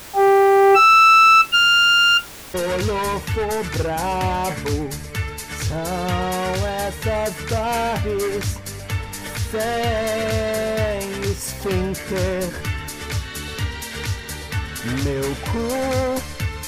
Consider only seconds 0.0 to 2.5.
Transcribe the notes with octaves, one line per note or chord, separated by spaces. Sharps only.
G4
E6
F6